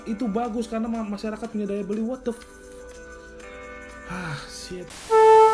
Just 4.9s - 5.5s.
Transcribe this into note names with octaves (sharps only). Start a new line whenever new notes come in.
A4